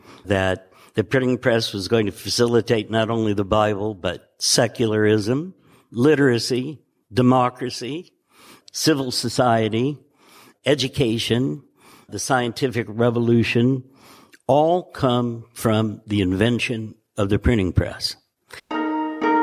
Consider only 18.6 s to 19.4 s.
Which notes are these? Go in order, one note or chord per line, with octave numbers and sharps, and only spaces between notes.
D#4 A#4 A#5
D#4 A#4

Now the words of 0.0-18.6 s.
that the printing press was going to facilitate not only the Bible, but secularism, literacy, democracy, civil society, education, the scientific revolution, all come from the invention of the printing press.